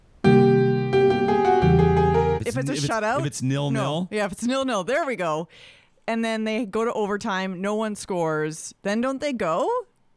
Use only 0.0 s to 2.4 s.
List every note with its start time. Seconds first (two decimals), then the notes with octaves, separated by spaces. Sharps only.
0.24 C3 D#3 G3 A#3 G4
0.93 G4
1.10 G4
1.28 G#4
1.45 F#4
1.62 E2 C#3 E3 G3 G4
1.79 G#4
1.97 G#4
2.14 A#4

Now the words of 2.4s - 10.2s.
if, if it's a shutout, if it's nil nil. Yeah, if it's nil nil, there we go. And then they go to overtime. No one scores. Then don't they go